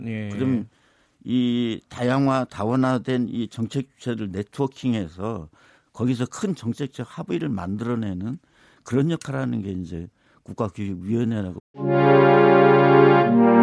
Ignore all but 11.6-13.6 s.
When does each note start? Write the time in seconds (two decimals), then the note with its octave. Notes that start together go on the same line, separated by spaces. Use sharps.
11.77 C#3 G3 C#4 F4
13.21 A#2 G3 A#3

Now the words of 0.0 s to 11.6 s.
예. 그럼 이 다양화 다원화된 이 정책 주체들 네트워킹해서 거기서 큰 정책적 합의를 만들어내는 그런 역할을 하는 게 이제 국가교육위원회라고